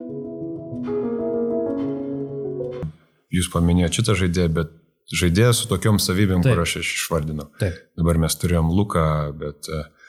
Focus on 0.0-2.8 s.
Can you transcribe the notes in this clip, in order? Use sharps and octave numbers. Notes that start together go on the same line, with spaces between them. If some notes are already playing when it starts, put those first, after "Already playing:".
Already playing: B3 D#4 E4
C#3
E4
E3
E4
B2
G#4
A#3
E4
A#3
E4
C#4
C#3
C#4
C#3
C#3
F#4
B4